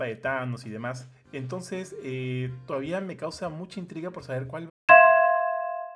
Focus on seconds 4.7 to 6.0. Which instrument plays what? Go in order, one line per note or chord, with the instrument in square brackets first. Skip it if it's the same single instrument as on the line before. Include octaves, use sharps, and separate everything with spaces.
[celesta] E5 F5 C6 G#6 E7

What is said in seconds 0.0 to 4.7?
de Thanos y demás. Entonces, eh, todavía me causa mucha intriga por saber cuál